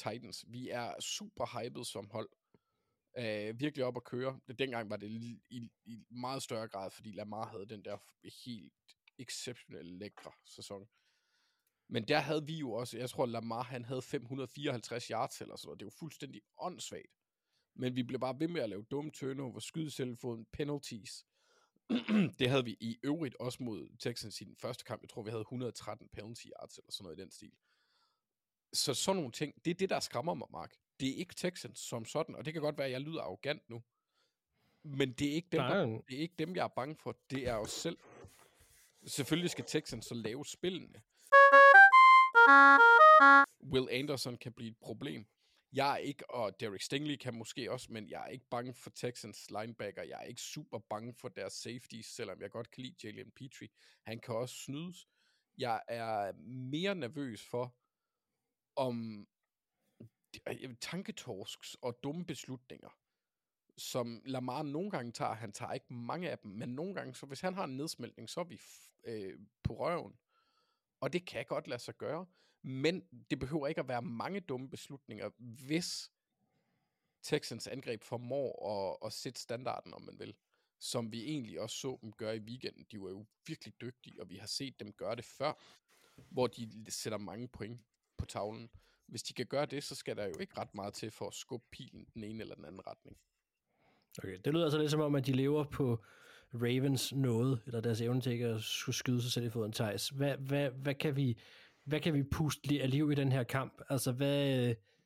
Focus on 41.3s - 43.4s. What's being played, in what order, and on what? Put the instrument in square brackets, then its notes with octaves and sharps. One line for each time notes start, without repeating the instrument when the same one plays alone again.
[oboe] C#5
C#5
G5
C6
A#4
C#4
A#4
D#5
C#4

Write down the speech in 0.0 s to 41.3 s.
Titans. Vi er super hyped som hold. Øh, virkelig op at køre. Det, dengang var det i, i meget større grad, fordi Lamar havde den der helt exceptionelle lækre sæson. Men der havde vi jo også, jeg tror Lamar han havde 554 yards eller sådan noget. Det var fuldstændig åndssvagt. Men vi blev bare ved med at lave dumme turnover, skyde selv foden, penalties. det havde vi i øvrigt også mod Texans i den første kamp. Jeg tror, vi havde 113 penalty yards eller sådan noget i den stil. Så sådan nogle ting, det er det, der skræmmer mig, Mark. Det er ikke Texans som sådan, og det kan godt være, at jeg lyder arrogant nu. Men det er ikke dem, Der er det er ikke dem jeg er bange for. Det er os selv. Selvfølgelig skal Texans så lave spillene.